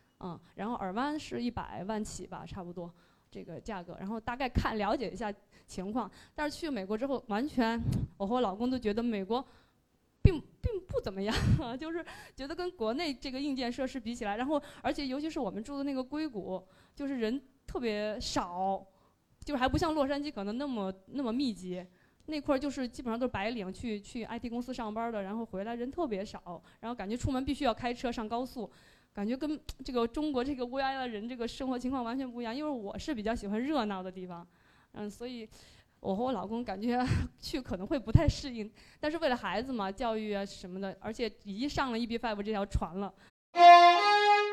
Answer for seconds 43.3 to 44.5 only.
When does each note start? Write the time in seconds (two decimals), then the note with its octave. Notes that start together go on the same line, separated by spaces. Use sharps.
43.58 F4
44.00 G#4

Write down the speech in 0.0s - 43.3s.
嗯，然后尔湾是一百万起吧，差不多这个价格，然后大概看了解一下情况，但是去美国之后，完全我和我老公都觉得美国。并并不怎么样，就是觉得跟国内这个硬件设施比起来，然后而且尤其是我们住的那个硅谷，就是人特别少，就是还不像洛杉矶可能那么那么密集，那块儿就是基本上都是白领去去 IT 公司上班的，然后回来人特别少，然后感觉出门必须要开车上高速，感觉跟这个中国这个乌压压的人这个生活情况完全不一样。因为我是比较喜欢热闹的地方，嗯，所以。我和我老公感觉 去可能会不太适应，但是为了孩子嘛，教育啊什么的，而且已经上了 EB5 这条船了，